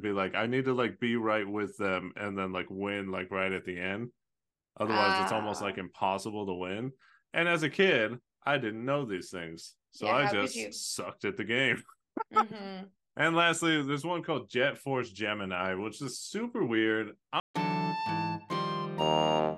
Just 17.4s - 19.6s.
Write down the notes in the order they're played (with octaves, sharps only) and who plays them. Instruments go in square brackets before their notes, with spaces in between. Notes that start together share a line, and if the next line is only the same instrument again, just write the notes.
[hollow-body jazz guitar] D3 E3 F#3 [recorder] A5
[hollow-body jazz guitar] G#2 E3
[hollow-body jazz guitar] D#3 F3 G3 [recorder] C6
[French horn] D#2 [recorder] A#5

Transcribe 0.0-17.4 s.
be like, I need to like be right with them and then like win like right at the end. Otherwise it's almost Ah. like impossible to win. And as a kid, I didn't know these things. So Yeah, I just sucked at the game. hmm And lastly, there's one called Jet Force Gemini, which is super weird. I